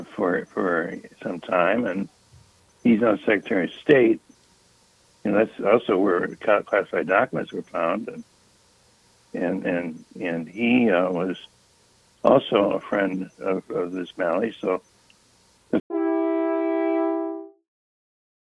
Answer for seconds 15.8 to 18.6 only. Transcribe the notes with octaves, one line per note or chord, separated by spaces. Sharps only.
E4 G4